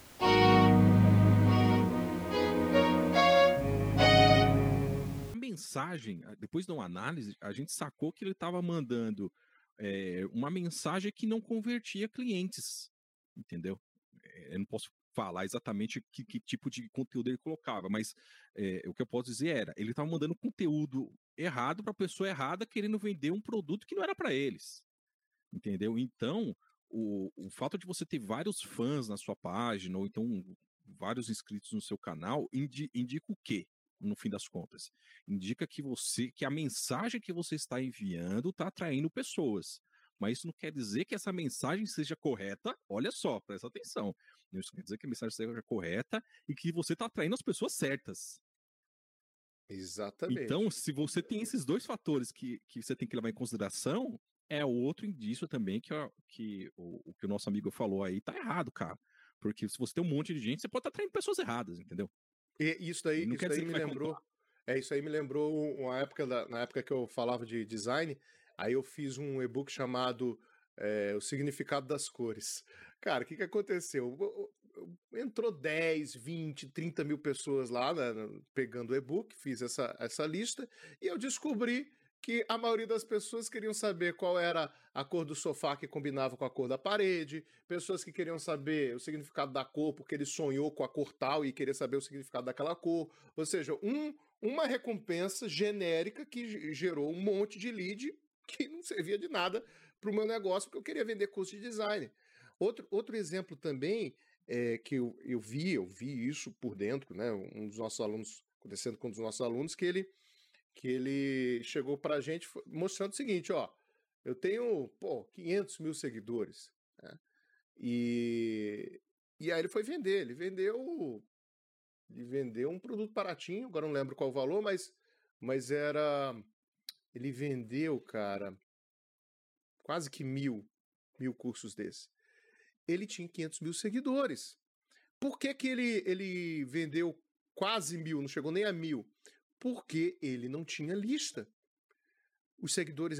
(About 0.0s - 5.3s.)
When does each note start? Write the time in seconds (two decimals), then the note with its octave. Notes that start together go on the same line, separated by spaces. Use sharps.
0.23 G#1 G#2 F#3 B3 D#4 F#4 A#4
1.48 F#4 A#4
1.90 F2 F3 B3 D#4
2.31 G#4 B4
2.73 A#4 C#5
3.15 C#5 F5
3.57 G#1 F#2 C#3
3.98 D#5 F#5